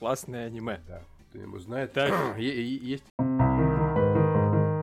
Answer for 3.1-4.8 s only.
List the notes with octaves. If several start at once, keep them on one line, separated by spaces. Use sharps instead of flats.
C3
C2
D#3
D#3
G#2 B4
D#3
G#2
D#3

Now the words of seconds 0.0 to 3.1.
классное аниме. Да. Кто-нибудь знает? Так. Есть